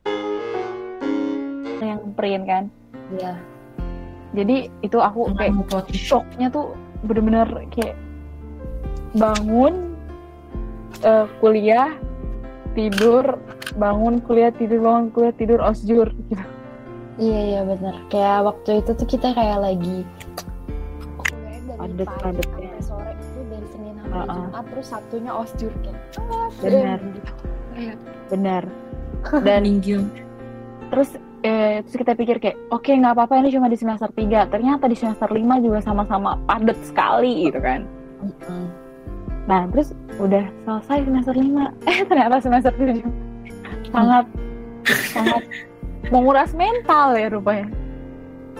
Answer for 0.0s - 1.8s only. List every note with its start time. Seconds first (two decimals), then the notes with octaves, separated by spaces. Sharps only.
0.05 G#2 G#4
0.38 A#2
0.54 F#4
1.01 G#2 C#4
1.65 A#2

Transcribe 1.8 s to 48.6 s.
yang print kan. iya. Jadi itu aku kayak shocknya tuh bener-bener kayak bangun eh, kuliah tidur bangun kuliah tidur bangun kuliah tidur osjur gitu Iya iya benar. Kayak waktu itu tuh kita kayak lagi pagi padetnya. sampai sore itu dari Senin sampai Uh-uh. Jumat terus Sabtunya osjur kayak. ah, Benar. gitu. Benar dan terus eh, terus kita pikir kayak oke nggak apa-apa ini cuma di semester 3 ternyata di semester 5 juga sama-sama padat sekali gitu kan nah terus udah selesai semester 5 eh ternyata semester 7 sangat sangat menguras mental ya rupanya